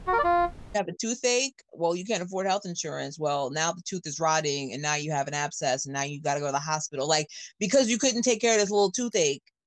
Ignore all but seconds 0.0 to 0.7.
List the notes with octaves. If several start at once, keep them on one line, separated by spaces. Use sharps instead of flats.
F#4
A#4
D5
F4